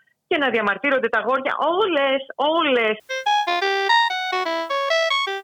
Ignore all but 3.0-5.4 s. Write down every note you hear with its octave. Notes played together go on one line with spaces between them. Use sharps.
C5
G#5
F4
G4
A#5
F#5
F#4
E4
C#5
E5
C#6
G4